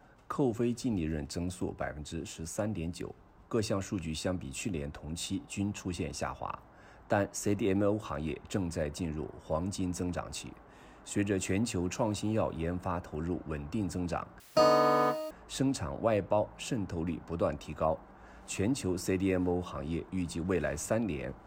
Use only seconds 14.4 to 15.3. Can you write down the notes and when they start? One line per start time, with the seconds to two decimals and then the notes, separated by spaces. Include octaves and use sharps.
14.57 D3 B3 D#4